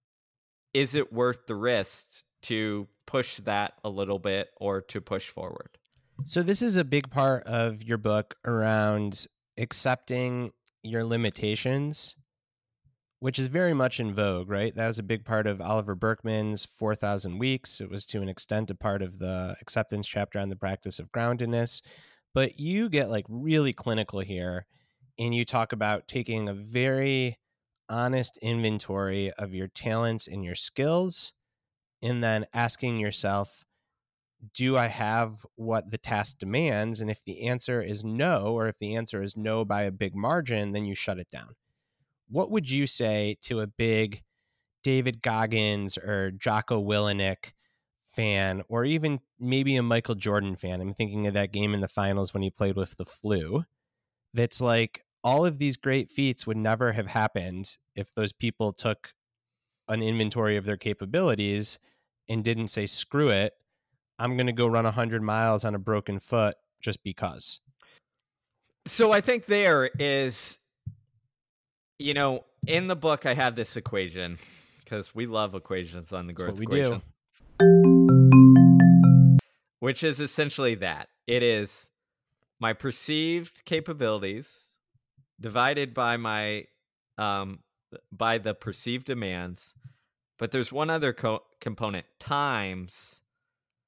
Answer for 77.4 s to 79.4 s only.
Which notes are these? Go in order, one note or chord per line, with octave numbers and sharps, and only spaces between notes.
F3 G4
C4
C3
C4
F3
F3
C3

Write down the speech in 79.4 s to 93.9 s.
which is essentially that it is my perceived capabilities divided by my um, by the perceived demands. But there's one other co- component times